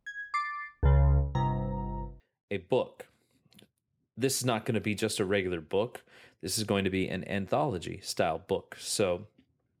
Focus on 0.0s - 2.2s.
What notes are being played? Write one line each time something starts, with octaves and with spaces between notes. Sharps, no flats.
G#6
D6 A6 C7
C#2 C#3
G1 C3 A#5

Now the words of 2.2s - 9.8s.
a book. This is not going to be just a regular book. This is going to be an anthology style book. So